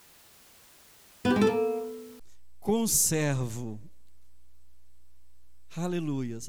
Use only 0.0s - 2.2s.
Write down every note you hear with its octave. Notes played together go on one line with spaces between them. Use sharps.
B3
G4
G#3
A4
A#3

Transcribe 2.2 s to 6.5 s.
Conservo. Aleluias.